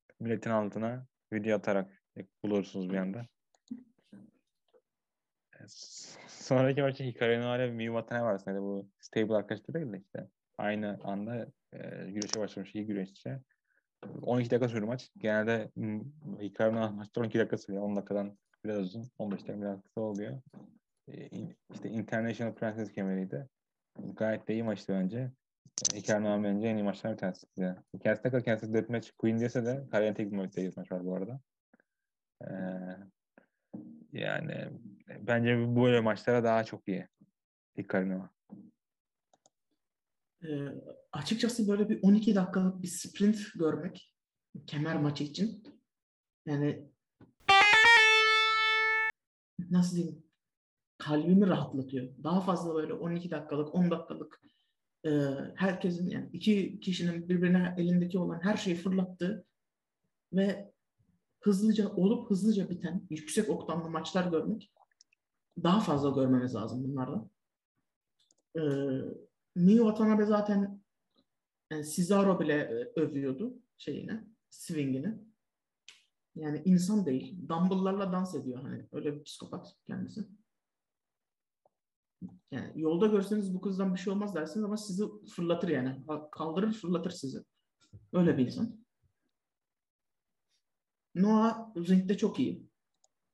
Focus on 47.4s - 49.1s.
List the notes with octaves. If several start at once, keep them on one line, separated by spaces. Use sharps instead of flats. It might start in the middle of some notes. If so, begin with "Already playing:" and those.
G4
G#4
A4
A#4
A4